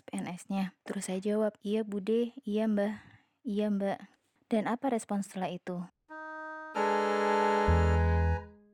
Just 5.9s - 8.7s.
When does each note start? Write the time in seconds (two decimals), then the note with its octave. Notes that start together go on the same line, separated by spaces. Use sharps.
6.10 D#4
6.75 G#3 D4 A4 B4 G#5 A#5 F6
7.68 E2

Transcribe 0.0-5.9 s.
PNS-nya? Terus saya jawab, iya bude, iya mbah, iya mbak. Dan apa respon setelah itu?